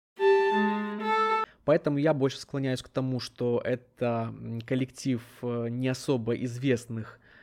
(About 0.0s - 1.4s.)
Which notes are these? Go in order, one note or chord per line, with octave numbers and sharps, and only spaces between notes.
G4 A5
G#3
A4